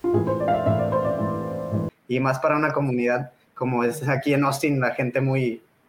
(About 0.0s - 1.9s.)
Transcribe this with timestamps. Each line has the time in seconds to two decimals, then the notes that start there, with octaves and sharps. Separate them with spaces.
0.04 F4
0.13 A2 G#4
0.17 E3
0.27 C5
0.40 D5
0.48 F5
0.53 E5
0.66 A2 E3 E5
0.79 D5
0.92 C5
1.04 D5
1.19 A2 E3
1.71 A2 E3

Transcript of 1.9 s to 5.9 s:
Y más para una comunidad como es aquí en Austin, la gente muy,